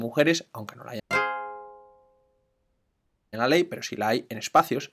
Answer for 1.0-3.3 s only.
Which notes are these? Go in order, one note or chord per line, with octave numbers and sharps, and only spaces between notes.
G#4 C5 F5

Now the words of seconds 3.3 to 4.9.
en la ley, pero sí la hay en espacios.